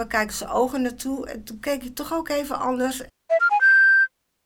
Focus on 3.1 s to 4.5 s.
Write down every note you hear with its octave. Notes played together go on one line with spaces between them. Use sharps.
E5
F6
G#5
G6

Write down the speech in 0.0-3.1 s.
We kijken zijn ogen naartoe. En toen keek hij toch ook even anders.